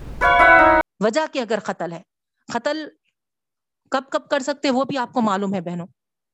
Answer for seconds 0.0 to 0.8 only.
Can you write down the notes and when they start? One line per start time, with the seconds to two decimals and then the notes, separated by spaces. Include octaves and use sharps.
0.21 B4 C#5 F5 C#6
0.39 E4 E5 F#5
0.59 D#4